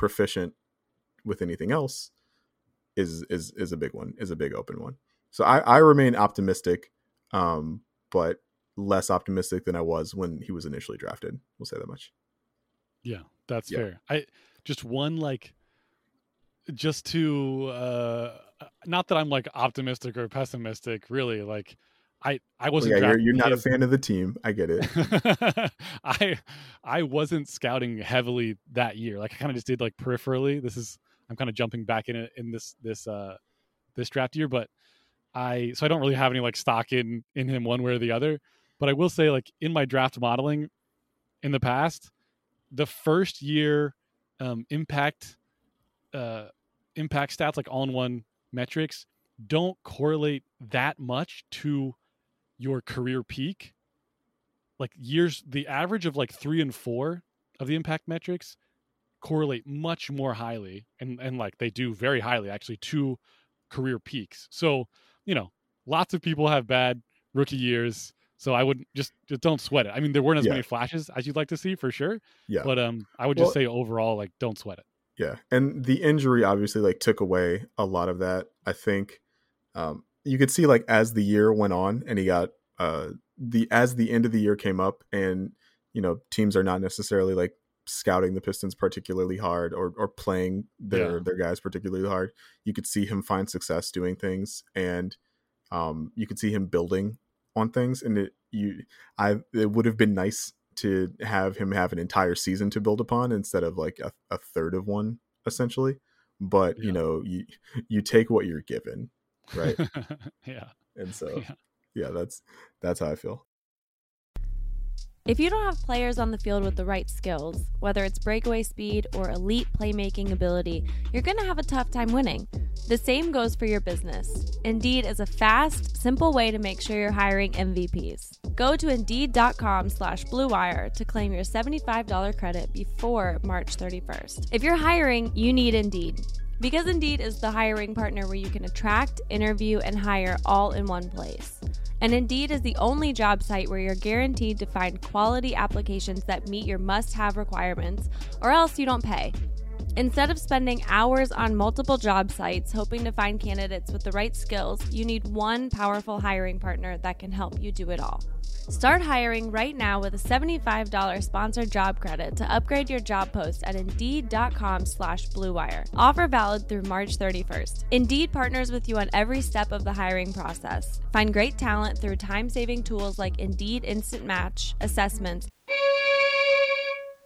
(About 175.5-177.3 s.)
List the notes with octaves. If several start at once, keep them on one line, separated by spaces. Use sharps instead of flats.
C#5 D7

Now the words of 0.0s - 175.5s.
proficient with anything else is is is a big one, is a big open one. So I, I remain optimistic, um, but less optimistic than I was when he was initially drafted. We'll say that much. Yeah, that's yeah. fair. I just one like just to uh not that I'm like optimistic or pessimistic, really. Like I I wasn't. Well, yeah, you're, you're not a fan of the team. I get it. I I wasn't scouting heavily that year. Like I kind of just did like peripherally. This is I'm kind of jumping back in it in this this uh this draft year, but I so I don't really have any like stock in in him one way or the other. But I will say like in my draft modeling in the past, the first year um, impact uh, impact stats, like all in one metrics, don't correlate that much to your career peak. Like years, the average of like three and four of the impact metrics correlate much more highly, and and like they do very highly actually to career peaks. So you know, lots of people have bad rookie years. So I would just just don't sweat it. I mean, there weren't as yeah. many flashes as you'd like to see for sure. Yeah. But um, I would just well, say overall, like, don't sweat it. Yeah, and the injury obviously like took away a lot of that. I think um, you could see like as the year went on, and he got uh, the as the end of the year came up, and you know teams are not necessarily like scouting the Pistons particularly hard or or playing their yeah. their guys particularly hard. You could see him find success doing things, and um, you could see him building on things. And it you I it would have been nice to have him have an entire season to build upon instead of like a, a third of one essentially but yeah. you know you you take what you're given right yeah and so yeah. yeah that's that's how i feel if you don't have players on the field with the right skills, whether it's breakaway speed or elite playmaking ability, you're going to have a tough time winning. The same goes for your business. Indeed is a fast, simple way to make sure you're hiring MVPs. Go to Indeed.com slash BlueWire to claim your $75 credit before March 31st. If you're hiring, you need Indeed. Because Indeed is the hiring partner where you can attract, interview, and hire all in one place. And Indeed is the only job site where you're guaranteed to find quality applications that meet your must have requirements, or else you don't pay. Instead of spending hours on multiple job sites hoping to find candidates with the right skills, you need one powerful hiring partner that can help you do it all. Start hiring right now with a $75 sponsored job credit to upgrade your job post at Indeed.com slash BlueWire. Offer valid through March 31st. Indeed partners with you on every step of the hiring process. Find great talent through time-saving tools like Indeed Instant Match, assessments,